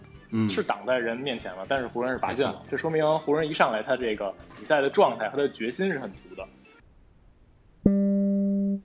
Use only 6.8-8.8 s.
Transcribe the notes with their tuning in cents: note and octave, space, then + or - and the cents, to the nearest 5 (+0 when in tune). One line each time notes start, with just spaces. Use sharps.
G3 +20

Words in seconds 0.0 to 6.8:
嗯，是挡在人面前了，但是湖人是拔进了，这说明湖人一上来他这个比赛的状态和他的决心是很足的。